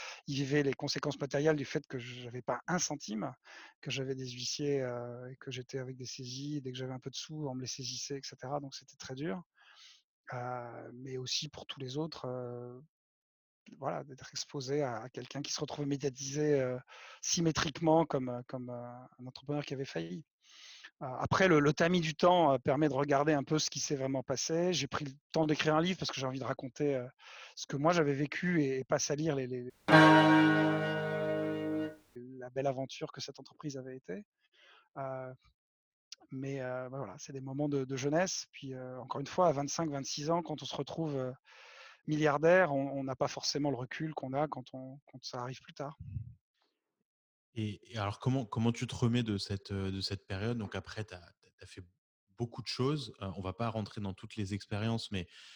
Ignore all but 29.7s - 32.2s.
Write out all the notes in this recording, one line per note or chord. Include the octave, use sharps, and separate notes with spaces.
G#2 D#3